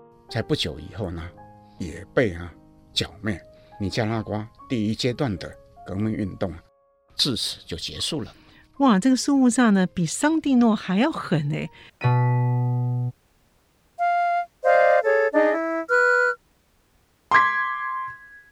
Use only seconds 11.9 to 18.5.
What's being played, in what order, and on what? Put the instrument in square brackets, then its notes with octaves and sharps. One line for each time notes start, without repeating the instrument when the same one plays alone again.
[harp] B2 B6 D#7
[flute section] F5
C5 D5 D#5 F5
G#4 A4 C#5
D4 D#4 G#4 D#5
E4
B4 F6 F#6
[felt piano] C6 D6 G#6 B6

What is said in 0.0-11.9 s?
在不久以后呢，也被啊剿灭。尼加拉瓜第一阶段的革命运动至此就结束了。哇，这个苏穆萨呢，比桑蒂诺还要狠哎。